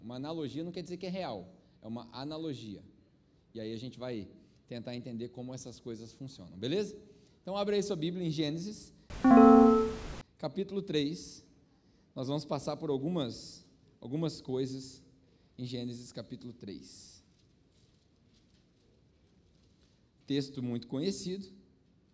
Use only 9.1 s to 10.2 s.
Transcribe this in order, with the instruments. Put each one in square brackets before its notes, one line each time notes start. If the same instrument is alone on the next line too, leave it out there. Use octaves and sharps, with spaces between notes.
[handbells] C4
A#3
A4